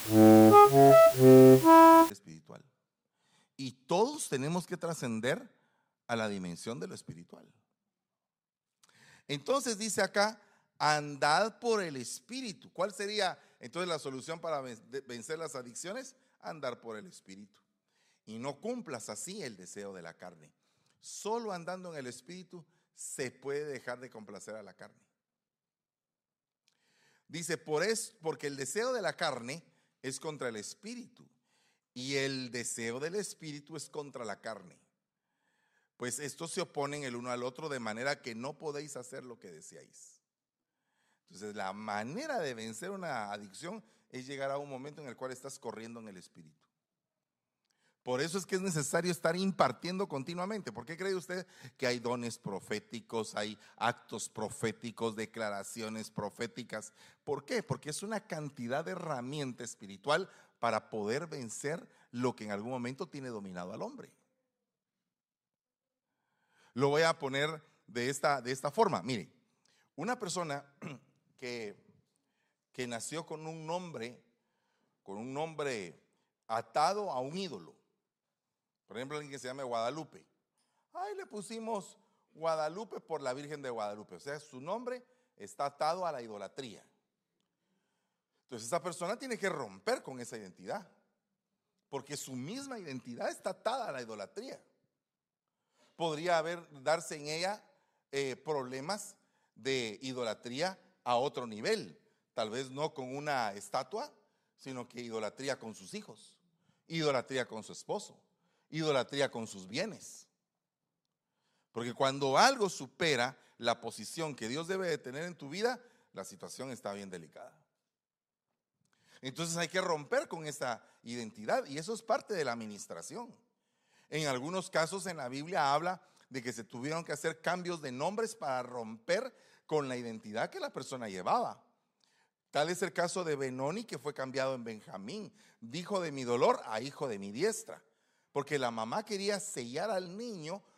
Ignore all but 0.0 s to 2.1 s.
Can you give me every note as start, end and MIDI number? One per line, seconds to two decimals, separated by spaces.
0.06 0.49 45
0.51 0.64 68
0.67 0.90 49
0.90 1.06 76
1.15 1.53 48
1.64 2.01 64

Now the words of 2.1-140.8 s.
espiritual. Y todos tenemos que trascender a la dimensión de lo espiritual. Entonces dice acá, andad por el espíritu. ¿Cuál sería entonces la solución para vencer las adicciones? Andar por el Espíritu. Y no cumplas así el deseo de la carne. Solo andando en el Espíritu se puede dejar de complacer a la carne. Dice, por eso, porque el deseo de la carne es contra el Espíritu y el deseo del Espíritu es contra la carne. Pues estos se oponen el uno al otro de manera que no podéis hacer lo que deseáis. Entonces, la manera de vencer una adicción es llegar a un momento en el cual estás corriendo en el Espíritu. Por eso es que es necesario estar impartiendo continuamente. ¿Por qué cree usted que hay dones proféticos, hay actos proféticos, declaraciones proféticas? ¿Por qué? Porque es una cantidad de herramienta espiritual para poder vencer lo que en algún momento tiene dominado al hombre. Lo voy a poner de esta, de esta forma. Mire, una persona que que nació con un nombre, con un nombre atado a un ídolo. Por ejemplo, alguien que se llama Guadalupe. Ahí le pusimos Guadalupe por la Virgen de Guadalupe. O sea, su nombre está atado a la idolatría. Entonces esa persona tiene que romper con esa identidad. Porque su misma identidad está atada a la idolatría. Podría haber, darse en ella eh, problemas de idolatría a otro nivel tal vez no con una estatua, sino que idolatría con sus hijos, idolatría con su esposo, idolatría con sus bienes. Porque cuando algo supera la posición que Dios debe de tener en tu vida, la situación está bien delicada. Entonces hay que romper con esa identidad y eso es parte de la administración. En algunos casos en la Biblia habla de que se tuvieron que hacer cambios de nombres para romper con la identidad que la persona llevaba. Tal es el caso de Benoni que fue cambiado en Benjamín, dijo de mi dolor a hijo de mi diestra, porque la mamá quería sellar al niño